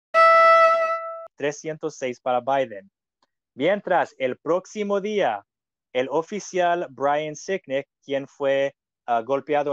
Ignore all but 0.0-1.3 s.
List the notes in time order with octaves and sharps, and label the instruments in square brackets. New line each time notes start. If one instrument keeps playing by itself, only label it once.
[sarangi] E5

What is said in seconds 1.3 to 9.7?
306 para Biden. Mientras el próximo día, el oficial Brian Sicknick, quien fue ah, golpeado